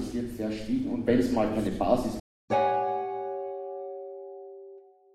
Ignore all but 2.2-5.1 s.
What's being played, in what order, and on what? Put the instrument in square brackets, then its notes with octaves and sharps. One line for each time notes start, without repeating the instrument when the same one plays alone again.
[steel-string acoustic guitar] G4 C#5 F#5 G#5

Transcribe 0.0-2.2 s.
es wird verschwiegen und wenn es mal keine Basis